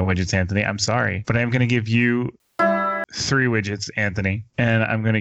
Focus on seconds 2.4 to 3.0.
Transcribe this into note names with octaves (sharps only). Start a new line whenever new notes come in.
G3 E4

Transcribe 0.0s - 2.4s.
widgets, Anthony. I'm sorry, but I'm gonna give you